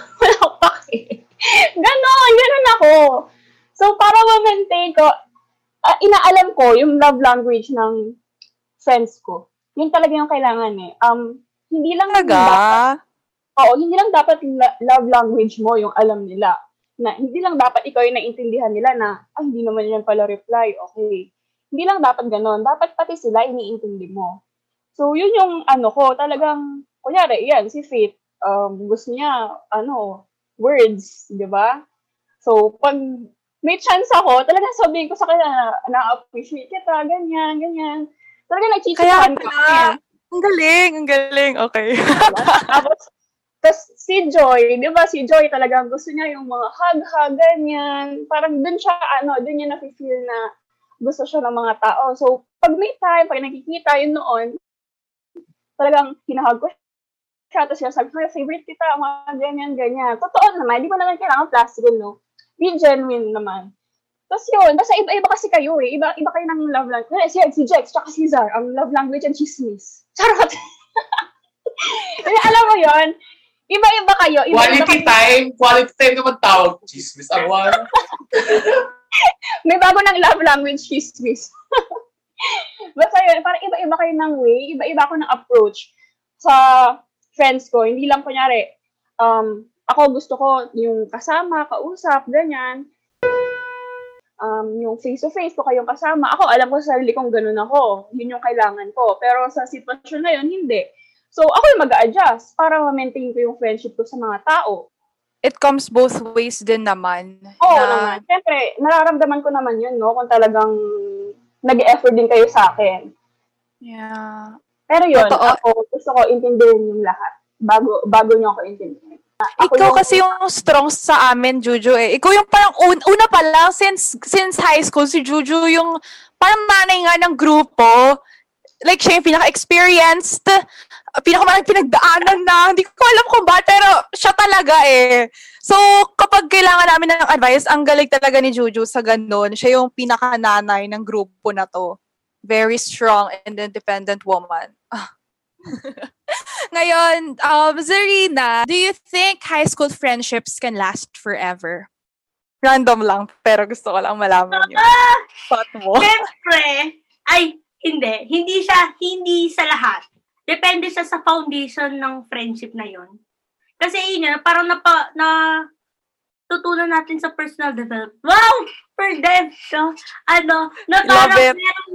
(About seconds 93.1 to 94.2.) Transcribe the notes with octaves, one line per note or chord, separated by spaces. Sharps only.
B4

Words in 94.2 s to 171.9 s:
Um, yung face-to-face ko kayong kasama. Ako, alam ko sa sarili kong ganun ako. Yun yung kailangan ko. Pero sa sitwasyon na yun, hindi. So, ako yung mag-a-adjust para ma-maintain ko yung friendship ko sa mga tao it comes both ways din naman. Oo na, naman. Siyempre, nararamdaman ko naman yun, no? Kung talagang nag-effort din kayo sa akin. Yeah. Pero yun, Totoo. ako gusto ko intindihin yung lahat bago bago niyo ako intindihin. Ako Ikaw yung, kasi yung strong sa amin, Juju eh. Ikaw yung parang un- una pa lang since since high school si Juju yung parang manay nga ng grupo. Like siya yung pinaka-experienced pinakamaraming pinagdaanan na, hindi ko alam kung ba, pero siya talaga eh. So, kapag kailangan namin ng advice, ang galing talaga ni Juju sa ganun. Siya yung pinakananay ng grupo na to. Very strong and independent woman. Ngayon, um, Zarina, do you think high school friendships can last forever? Random lang, pero gusto ko lang malaman yung ah! thought mo. Siyempre, ay, hindi. Hindi siya, hindi sa lahat depende siya sa foundation ng friendship na yon. Kasi yun parang napa, na tutunan natin sa personal development. Wow! For them! So, ano, na parang